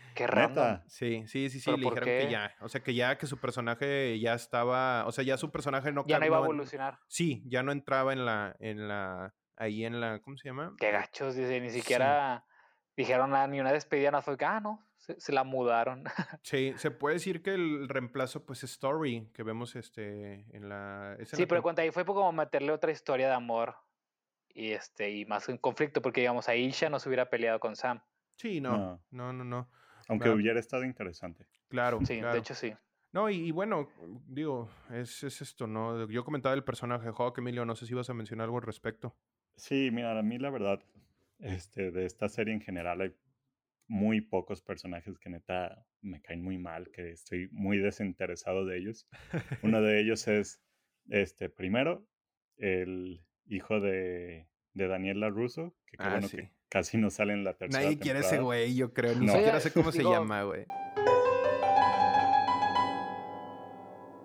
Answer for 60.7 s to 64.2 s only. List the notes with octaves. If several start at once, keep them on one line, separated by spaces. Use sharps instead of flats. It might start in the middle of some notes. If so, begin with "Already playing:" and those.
Already playing: G5
G#4
B4
C5
D5
G5
G#5
B5
G5
G#5
G#5
G5
G#5
B5
G#5
B5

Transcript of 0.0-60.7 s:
Qué rata. Sí, sí, sí, sí, le dijeron que ya, o sea, que ya que su personaje ya estaba, o sea, ya su personaje no Ya no iba a evolucionar. sí, ya no entraba en la en la ahí en la ¿cómo se llama? Qué gachos, dice, ni siquiera dijeron nada, ni una despedida, no fue ah, no, se, la mudaron. sí, se puede decir que el reemplazo pues es Story, que vemos este en la Sí, pero cuenta ahí fue como meterle otra historia de amor y este y más un conflicto porque digamos a Isha no se hubiera peleado con Sam. Sí, no, no, no, no. Aunque hubiera estado interesante. Claro. Sí, de hecho sí. No, y, bueno, digo, es, es, esto, ¿no? Yo comentaba el personaje de Hawk, Emilio, no sé si vas a mencionar algo al respecto. Sí, mira, a mí la verdad, este, de esta serie en general hay muy pocos personajes que neta me caen muy mal, que estoy muy desinteresado de ellos. Uno de ellos es, este, primero, el, hijo de, de Daniela Russo, que ah, bueno que casi no sale en la tercera Nadie quiere ese güey, yo creo. Ni siquiera sé cómo se llama, güey.